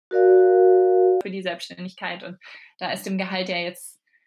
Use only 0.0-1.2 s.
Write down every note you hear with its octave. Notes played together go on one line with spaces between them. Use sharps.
F#4 A#4 D5 F5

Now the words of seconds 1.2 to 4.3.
für die Selbstständigkeit und da ist dem Gehalt ja jetzt,